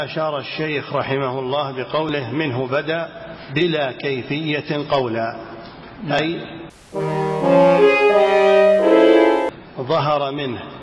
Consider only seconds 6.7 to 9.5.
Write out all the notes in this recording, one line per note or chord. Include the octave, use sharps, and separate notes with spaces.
D#3 G3
F3 C#4
G#4
G3 D#5
C#4 E4 F4 G#4 A4 C5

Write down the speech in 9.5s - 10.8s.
ظهر منه